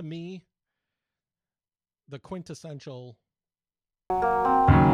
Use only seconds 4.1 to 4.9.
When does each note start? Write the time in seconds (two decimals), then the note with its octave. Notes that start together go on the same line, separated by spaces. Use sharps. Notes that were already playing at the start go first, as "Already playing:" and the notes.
Already playing: F#3
4.22 A#3
4.45 C4
4.67 D#2 C#3 F#3 C#4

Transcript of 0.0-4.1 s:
me the quintessential,